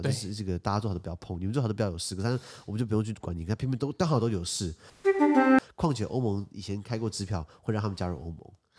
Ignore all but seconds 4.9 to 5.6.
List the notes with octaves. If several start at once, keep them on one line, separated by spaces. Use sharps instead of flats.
G4
D4
C4